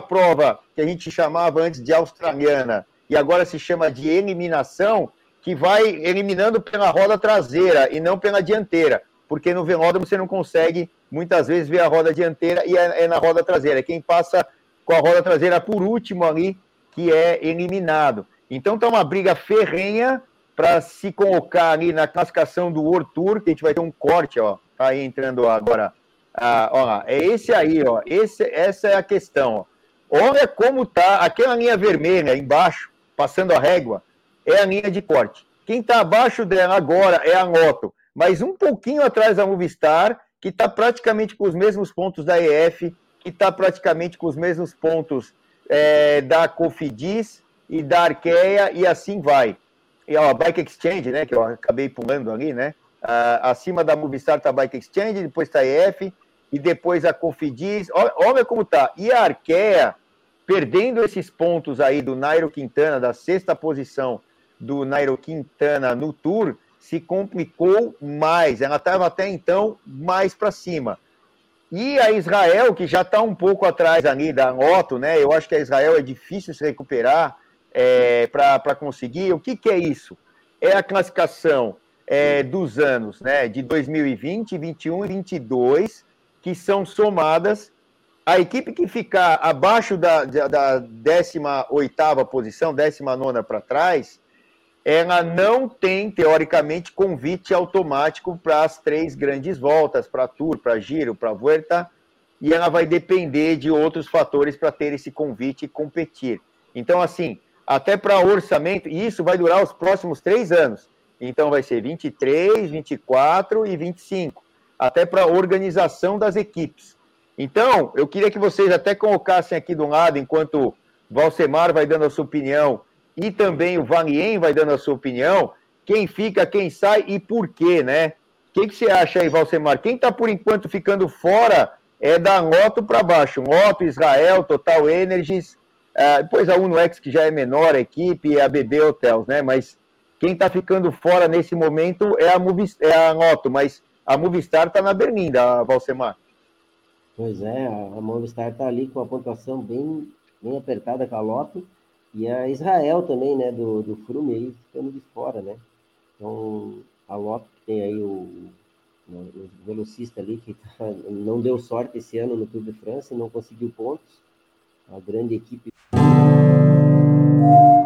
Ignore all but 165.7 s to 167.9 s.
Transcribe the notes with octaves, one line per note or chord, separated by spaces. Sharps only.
B2 D3 F3
F5